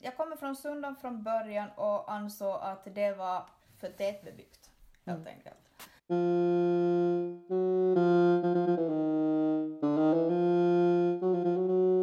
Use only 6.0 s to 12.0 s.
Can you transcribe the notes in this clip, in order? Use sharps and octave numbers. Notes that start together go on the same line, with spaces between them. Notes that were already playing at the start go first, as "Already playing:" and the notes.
F3
F#3
F3
F3
F3
F3
E3
D#3
D3
D#3
E3
F3
F#3
F3
F3
F#3
F#3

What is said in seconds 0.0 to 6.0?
jag kommer från Sundom från början och ansåg att det var för tätbebyggt, helt mm. enkelt.